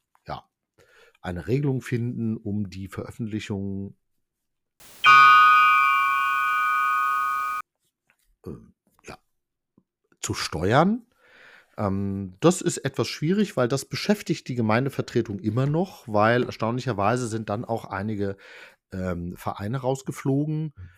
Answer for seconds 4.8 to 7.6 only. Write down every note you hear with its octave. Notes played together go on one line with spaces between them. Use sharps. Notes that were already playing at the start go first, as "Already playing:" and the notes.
C#6 D#6 F#6 D7 D#7 G7